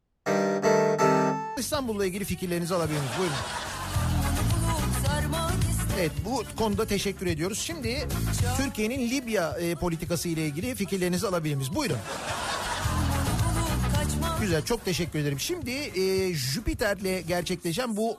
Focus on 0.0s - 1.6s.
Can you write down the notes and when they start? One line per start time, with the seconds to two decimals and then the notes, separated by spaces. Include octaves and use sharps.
0.26 G2 D#3 G3
0.63 G2 D#3 A3
0.99 C3 D#3 G3 A4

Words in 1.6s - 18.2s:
İstanbul'la ilgili fikirlerinizi alabilir miyiz? Buyurun. Evet bu konuda teşekkür ediyoruz. Şimdi Türkiye'nin Libya e, politikası ile ilgili fikirlerinizi alabilir miyiz? Buyurun. Güzel çok teşekkür ederim. Şimdi e, Jüpiter'le gerçekleşen bu